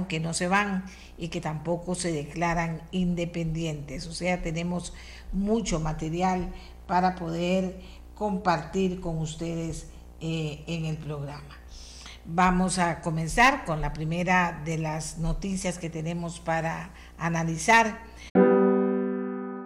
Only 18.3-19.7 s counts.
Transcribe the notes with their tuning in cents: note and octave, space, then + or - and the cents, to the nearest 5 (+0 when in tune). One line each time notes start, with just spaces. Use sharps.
G3 -5 B3 +15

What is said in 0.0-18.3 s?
que no se van y que tampoco se declaran independientes. O sea, tenemos mucho material para poder compartir con ustedes eh, en el programa. Vamos a comenzar con la primera de las noticias que tenemos para analizar.